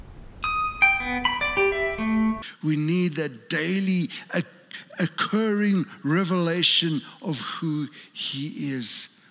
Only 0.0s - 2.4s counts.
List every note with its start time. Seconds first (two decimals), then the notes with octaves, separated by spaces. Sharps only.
0.44 D#6
0.82 G5
1.00 B3
1.25 B5
1.41 D5
1.57 G4
1.72 E5
1.98 A3